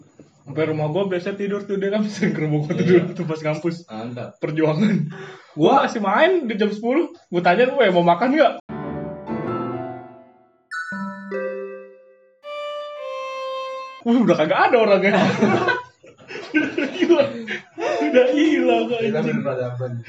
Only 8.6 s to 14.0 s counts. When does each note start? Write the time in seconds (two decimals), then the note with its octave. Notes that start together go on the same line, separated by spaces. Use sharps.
8.69 D2 D3 G3
8.83 E2 D3
8.96 G3
9.27 G1 A2 E3 A3 F4 A5
9.44 B2 C4 E4 F4 F5 E6
9.71 E5 F#5
10.71 E6 F#6 A6
10.92 G3
11.31 G4 C5
12.44 D5
12.98 C5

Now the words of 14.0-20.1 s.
Udah kagak ada orangnya udah hilang udah hilang Kita anjing.